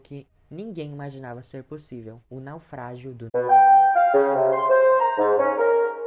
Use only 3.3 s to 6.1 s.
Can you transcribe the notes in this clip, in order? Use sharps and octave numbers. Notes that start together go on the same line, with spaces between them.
B2
G5
F5
C#3
C3
C6
C5
A#5
G#2
C#4
A#4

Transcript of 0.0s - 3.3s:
que ninguém imaginava ser possível: o naufrágio do